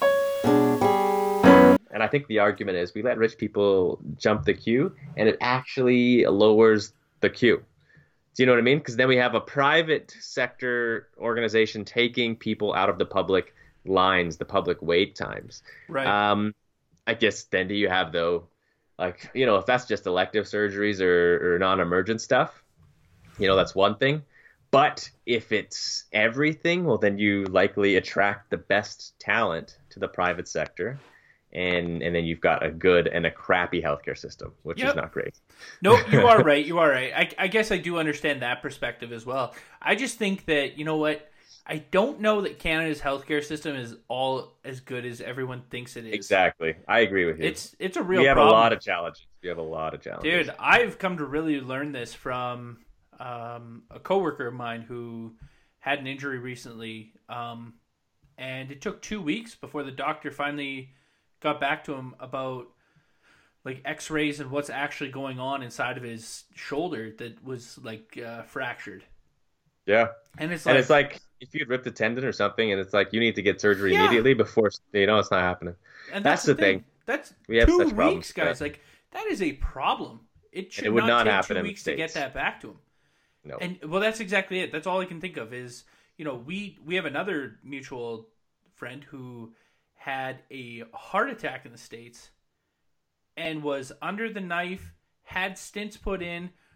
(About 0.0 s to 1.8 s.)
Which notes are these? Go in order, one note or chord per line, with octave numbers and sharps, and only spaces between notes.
C#5
B2 G#3 D4
G3 G#4
F#2 E3 B3 C#4 D#5 B5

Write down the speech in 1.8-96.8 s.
And I think the argument is we let rich people jump the queue, and it actually lowers the queue. Do you know what I mean? Because then we have a private sector organization taking people out of the public lines, the public wait times. right. Um, I guess then do you have though, like you know, if that's just elective surgeries or, or non-emergent stuff, you know, that's one thing. But if it's everything, well, then you likely attract the best talent to the private sector, and and then you've got a good and a crappy healthcare system, which Yep. is not great. No, you are right. You are right. I, I guess I do understand that perspective as well. I just think that you know what. I don't know that Canada's healthcare system is all as good as everyone thinks it is. Exactly. I agree with you. It's it's a real we have problem. a lot of challenges. We have a lot of challenges. Dude, I've come to really learn this from um, a coworker of mine who had an injury recently, um, and it took two weeks before the doctor finally got back to him about like X-rays and what's actually going on inside of his shoulder that was like uh, fractured. Yeah. And it's like, and it's like if you ripped a tendon or something, and it's like you need to get surgery Yeah. immediately before you know it's not happening. and that's the thing. That's We have two such problems weeks, guys. today. Like that is a problem. It should it would not take happen two in the weeks to get that back to him. No. And well, that's exactly it. That's all I can think of is you know we we have another mutual friend who had a heart attack in the states and was under the knife, had stents put in,